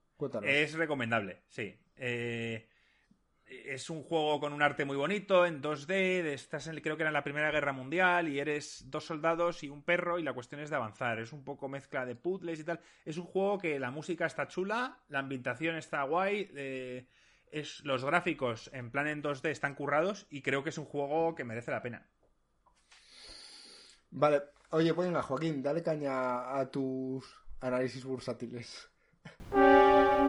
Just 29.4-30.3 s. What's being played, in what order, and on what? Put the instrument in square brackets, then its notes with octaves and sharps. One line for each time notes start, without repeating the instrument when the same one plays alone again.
[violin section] C#4 D5 [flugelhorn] G4